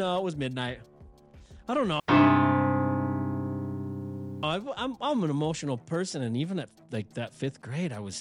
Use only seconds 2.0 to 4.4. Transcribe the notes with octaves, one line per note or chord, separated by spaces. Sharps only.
G2 C3 G#3 D#4 F4 E5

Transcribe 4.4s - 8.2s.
I, I'm I'm an emotional person, and even at like that fifth grade, I was